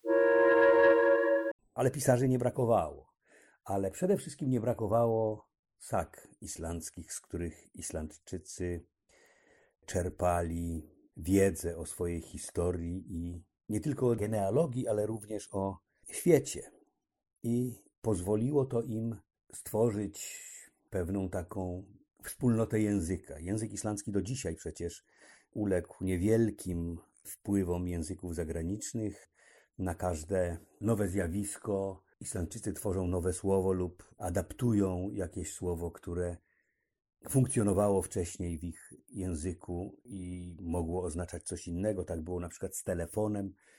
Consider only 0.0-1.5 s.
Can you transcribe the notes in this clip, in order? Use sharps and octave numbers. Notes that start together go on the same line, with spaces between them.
E4 F4 A#4 C#5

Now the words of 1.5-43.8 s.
ale pisarzy nie brakowało. Ale przede wszystkim nie brakowało sak islandzkich, z których Islandczycy czerpali wiedzę o swojej historii i nie tylko o genealogii, ale również o świecie. I pozwoliło to im stworzyć pewną taką wspólnotę języka. Język islandzki do dzisiaj przecież uległ niewielkim wpływom języków zagranicznych. Na każde nowe zjawisko Islandczycy tworzą nowe słowo lub adaptują jakieś słowo, które funkcjonowało wcześniej w ich języku i mogło oznaczać coś innego. Tak było na przykład z telefonem.